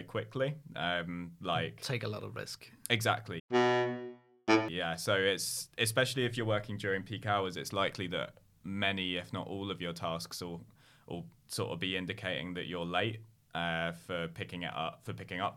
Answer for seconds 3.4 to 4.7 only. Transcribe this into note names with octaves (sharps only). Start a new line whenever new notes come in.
B2
A2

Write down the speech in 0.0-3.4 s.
quickly, um, like take a lot of risk. Exactly,